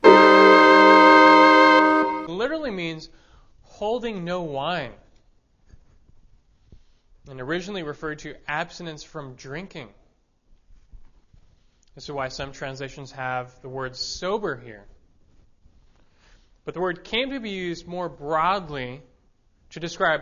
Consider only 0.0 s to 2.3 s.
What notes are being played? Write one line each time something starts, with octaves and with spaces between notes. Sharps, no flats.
G3 D#4 A4 C5